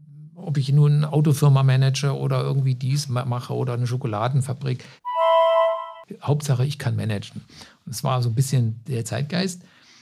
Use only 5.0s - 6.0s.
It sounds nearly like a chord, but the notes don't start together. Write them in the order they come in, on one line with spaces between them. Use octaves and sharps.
B5 A5 E5 C6